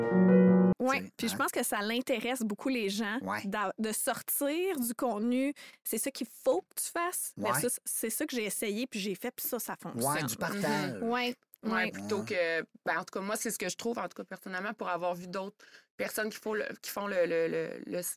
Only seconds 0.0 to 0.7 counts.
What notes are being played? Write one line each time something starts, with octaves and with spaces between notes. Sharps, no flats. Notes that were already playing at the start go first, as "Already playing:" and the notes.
Already playing: A#2 A#4
F#3
F#3 B4
A#2